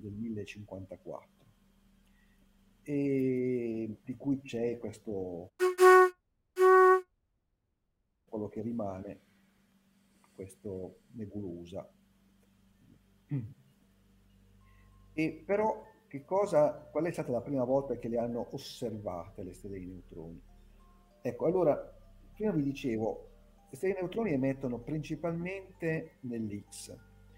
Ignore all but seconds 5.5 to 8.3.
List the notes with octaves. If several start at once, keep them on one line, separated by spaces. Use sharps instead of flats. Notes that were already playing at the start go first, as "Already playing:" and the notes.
F#4
F#4
F#4